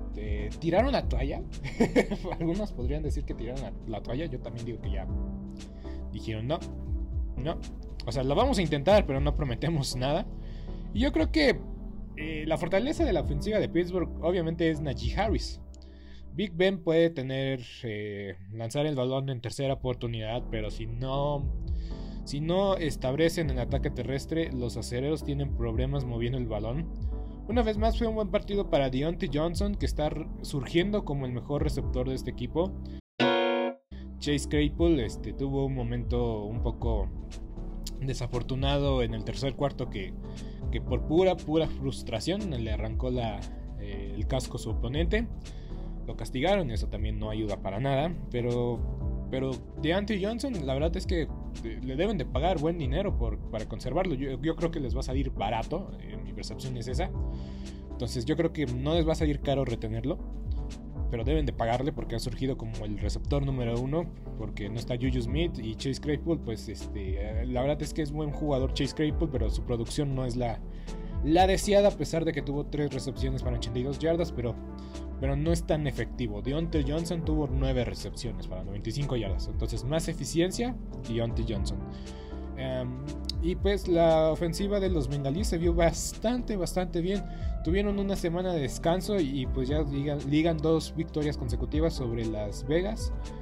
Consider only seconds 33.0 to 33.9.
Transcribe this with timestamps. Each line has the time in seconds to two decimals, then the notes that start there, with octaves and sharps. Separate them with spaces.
33.20 B3 F4 A#4 C#5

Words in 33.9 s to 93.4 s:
Chase Claypool este, tuvo un momento un poco desafortunado en el tercer cuarto que, que por pura, pura frustración le arrancó la, eh, el casco a su oponente. Lo castigaron, eso también no ayuda para nada, pero, pero Deontay Johnson la verdad es que le deben de pagar buen dinero por, para conservarlo. Yo, yo, creo que les va a salir barato, eh, mi percepción es esa. Entonces yo creo que no les va a salir caro retenerlo. Pero deben de pagarle porque ha surgido como el receptor número uno. Porque no está Juju Smith y Chase Claypool. Pues este, eh, la verdad es que es buen jugador Chase Claypool. Pero su producción no es la, la deseada. A pesar de que tuvo tres recepciones para 82 yardas. Pero, pero no es tan efectivo. Deontay Johnson tuvo 9 recepciones para 95 yardas. Entonces más eficiencia. Deontay Johnson. Um, y pues la ofensiva de los bengalíes se vio bastante, bastante bien. Tuvieron una semana de descanso y, pues ya ligan, dos victorias consecutivas sobre Las Vegas